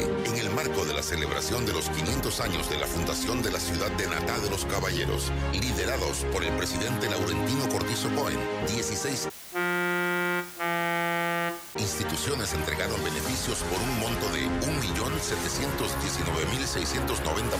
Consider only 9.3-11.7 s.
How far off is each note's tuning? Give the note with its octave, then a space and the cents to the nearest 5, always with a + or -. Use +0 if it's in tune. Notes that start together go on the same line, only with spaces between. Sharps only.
F3 +20
F3 -40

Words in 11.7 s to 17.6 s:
instituciones entregaron beneficios por un monto de 1.719.690